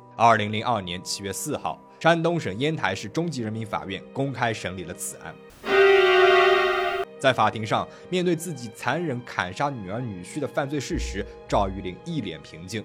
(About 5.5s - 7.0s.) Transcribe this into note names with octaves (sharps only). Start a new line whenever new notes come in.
F#4 G4 D#5 F5